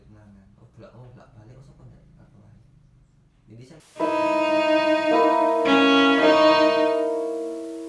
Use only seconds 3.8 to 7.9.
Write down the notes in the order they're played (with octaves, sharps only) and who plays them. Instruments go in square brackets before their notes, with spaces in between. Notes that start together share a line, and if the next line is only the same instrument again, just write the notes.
[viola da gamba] D#4 [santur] E4 B4 E5
[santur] A#3 E4 B4
[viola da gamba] C#4
[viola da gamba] D#4 [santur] E4 A#4 C#5 E5